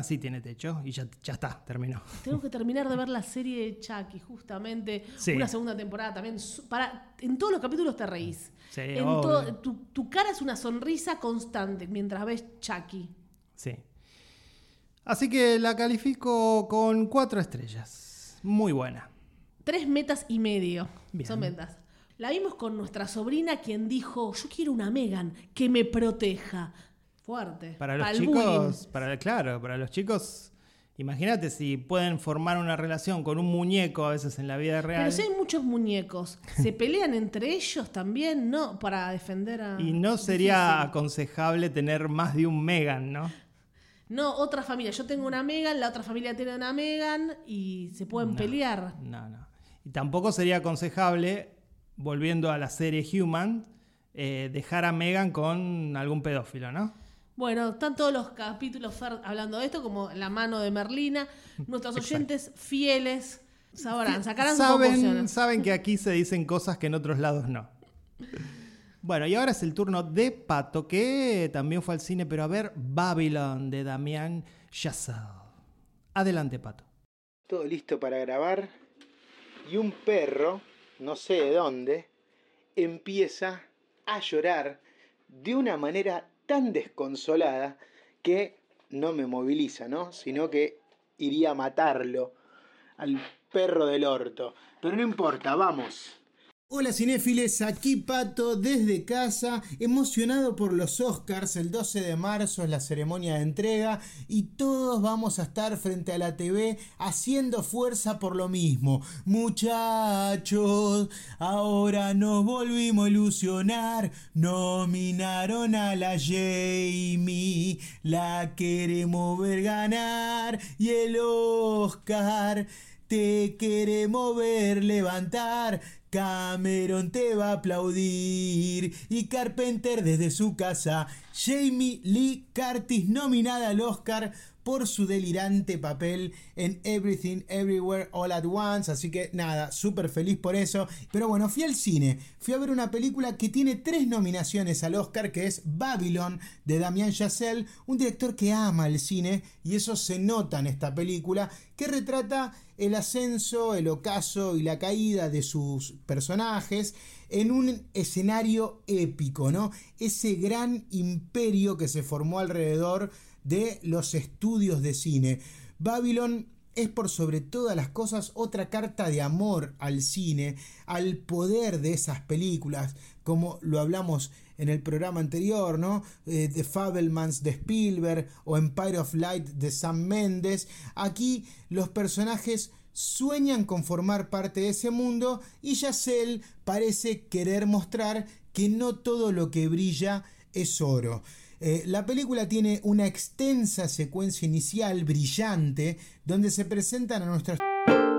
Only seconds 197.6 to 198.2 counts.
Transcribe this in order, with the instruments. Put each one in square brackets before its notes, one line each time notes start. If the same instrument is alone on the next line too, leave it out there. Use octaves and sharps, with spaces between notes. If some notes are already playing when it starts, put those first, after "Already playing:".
Already playing: [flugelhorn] G4
[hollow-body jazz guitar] A#3 D4 A4 C5